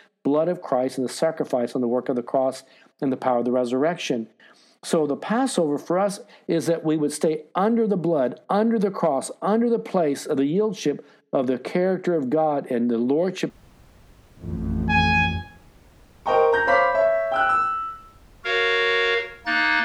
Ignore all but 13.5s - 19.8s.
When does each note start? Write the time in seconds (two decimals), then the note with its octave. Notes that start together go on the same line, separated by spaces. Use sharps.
14.38 A1 F2
14.89 G#5
16.26 A#4 C5 D#5 G5 A#5 C#6
16.52 A#5 G6 A#6
16.67 C5 C#5 F5 B5 D6 B6
16.94 C#5 E5
17.32 G5 E6 F#6
17.49 E6
18.44 F#4 A#4 C#5 F5
19.46 A#3 D#4 F#6 A6